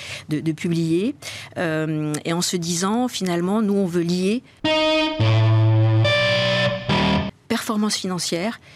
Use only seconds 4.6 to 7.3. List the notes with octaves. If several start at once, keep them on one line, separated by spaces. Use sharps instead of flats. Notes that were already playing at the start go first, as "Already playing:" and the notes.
D#4
A2
B1 D5
D#2 G3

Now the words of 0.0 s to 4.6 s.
de, publier. et en se disant, finalement, nous, on veut lier